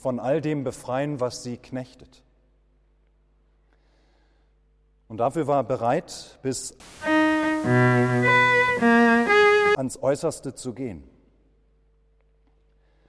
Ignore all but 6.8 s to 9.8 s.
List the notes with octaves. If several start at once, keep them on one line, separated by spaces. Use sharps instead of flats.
D#4
B2
B4
A#3
G#4